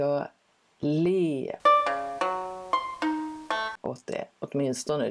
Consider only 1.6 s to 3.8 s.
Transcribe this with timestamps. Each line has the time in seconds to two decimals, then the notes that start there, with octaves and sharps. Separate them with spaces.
1.65 D5
1.86 C#3
2.21 F#3
2.73 C6
3.02 D#4
3.50 A3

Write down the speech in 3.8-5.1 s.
åt det, åtminstone